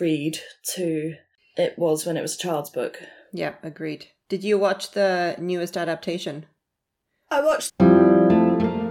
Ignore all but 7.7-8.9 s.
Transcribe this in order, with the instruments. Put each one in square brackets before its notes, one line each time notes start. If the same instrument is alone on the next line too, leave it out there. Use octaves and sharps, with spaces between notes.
[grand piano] F3 C4 E4 [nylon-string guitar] G3
[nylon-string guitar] A3
A3
A#3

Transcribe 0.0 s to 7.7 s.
read to it was when it was a child's book. yeah, agreed. Did you watch the newest adaptation? I watched